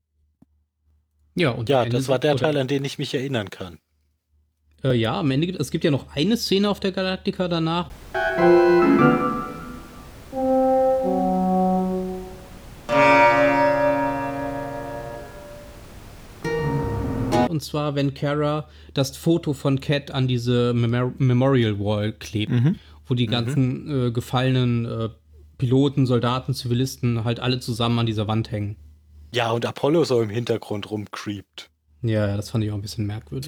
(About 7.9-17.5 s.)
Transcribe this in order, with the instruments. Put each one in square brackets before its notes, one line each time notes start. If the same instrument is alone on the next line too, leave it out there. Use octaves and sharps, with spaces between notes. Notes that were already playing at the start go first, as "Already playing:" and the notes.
[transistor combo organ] F#4 G5 G#5 [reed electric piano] E5
[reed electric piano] F3 G5 [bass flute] F4 [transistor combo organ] B4 E5 C6
[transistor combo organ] G#3 A3 E4 [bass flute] C#4 [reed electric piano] E6
[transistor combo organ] D3 E3 A3 [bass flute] B3 [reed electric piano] D6 F6
[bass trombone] C4
F#3
[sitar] A#2 C#3
[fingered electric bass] E3 [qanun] A#4
[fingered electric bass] D2 C#3
C2 G#2
E1 A2 C4
[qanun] G#3 B3 F#4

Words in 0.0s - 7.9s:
Ja, und Ja, das war der Teil, an den ich mich erinnern kann. Äh, ja, am Ende gibt es gibt ja noch eine Szene auf der Galactica danach,